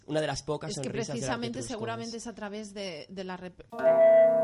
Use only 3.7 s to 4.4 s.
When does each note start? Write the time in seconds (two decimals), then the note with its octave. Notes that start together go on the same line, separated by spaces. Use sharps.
3.72 A#3
3.79 C3
3.85 E3